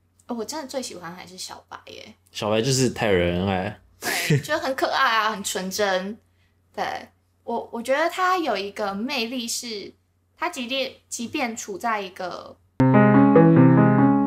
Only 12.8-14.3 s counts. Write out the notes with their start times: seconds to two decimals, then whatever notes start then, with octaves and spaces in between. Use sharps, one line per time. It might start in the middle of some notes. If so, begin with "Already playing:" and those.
Already playing: C3
12.94 G#3
13.14 C#4
13.36 E3
13.56 C3
13.77 G#3
13.98 C#4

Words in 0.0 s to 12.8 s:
哦我真的最喜欢还是小白耶，小白就是太惹人爱，对，就很可爱啊，很纯真。对我，我觉得他有一个魅力是，他即便即便处在一个